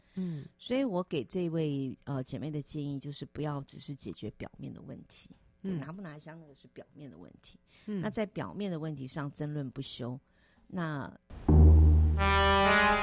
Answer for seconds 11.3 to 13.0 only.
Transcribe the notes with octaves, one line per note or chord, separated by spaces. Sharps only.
D#2
G3
G#3